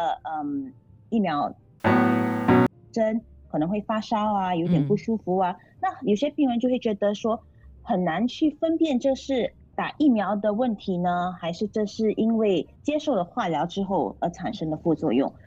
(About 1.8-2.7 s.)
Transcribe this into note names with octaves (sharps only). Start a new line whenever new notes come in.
A2 F#3 B3
B2 F#3 C#4